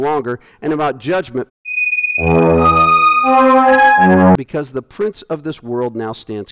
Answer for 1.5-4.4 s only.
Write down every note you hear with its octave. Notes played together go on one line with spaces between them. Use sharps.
D#7
E2
D#6
C4
G#5
F#2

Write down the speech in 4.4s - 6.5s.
because the prince of this world now stands